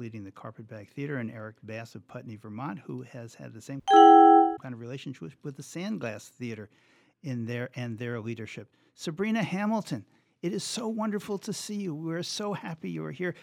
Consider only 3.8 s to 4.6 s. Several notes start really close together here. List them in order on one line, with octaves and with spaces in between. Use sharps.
G5 G#4 E4 F#5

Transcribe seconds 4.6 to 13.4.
kind of relationship with the Sandglass Theater in their and their leadership. Sabrina Hamilton, it is so wonderful to see you. We're so happy you are here.